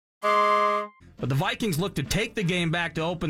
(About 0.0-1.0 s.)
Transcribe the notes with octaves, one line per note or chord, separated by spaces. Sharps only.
G#3 C6 D6